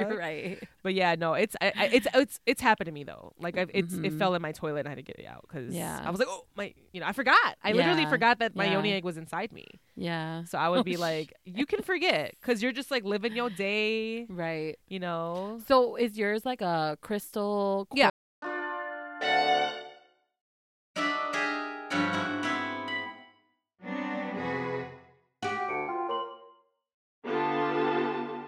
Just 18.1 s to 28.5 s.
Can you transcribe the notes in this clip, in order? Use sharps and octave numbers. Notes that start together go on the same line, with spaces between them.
D4 F4 D5
G#1 D2 F5 F#5 A5
D4 D#4 F#4 A4 D5 E5
G4 G#4 A#4 D#5 E5
G2 F3 B3 F#4 A4 C#5
G#2 E4 F#4
B3 C4 E4
B5
F#3 G3 B3 C4 D4
F2 C3 F#4 G#4 B4
F#4 G4
D2 C#7 D7
F4 G5
A#3 C#5 C6 F#7
D3 B3 F4 G4 A5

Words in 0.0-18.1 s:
You're right. But yeah, no, it's I, I, it's it's it's happened to me though. Like I've, it's it mm-hmm. fell in my toilet and I had to get it out because Yeah. I was like, oh my, you know, I forgot. I literally forgot that my Yeah. yoni egg was inside me. Yeah. So I would Oh, be like, you can forget because you're just like living your day, Right. you know. So is yours like a crystal Yeah.